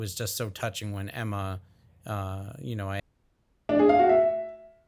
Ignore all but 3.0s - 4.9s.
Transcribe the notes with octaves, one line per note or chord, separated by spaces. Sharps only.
D4
G#4
F5
F#4
E5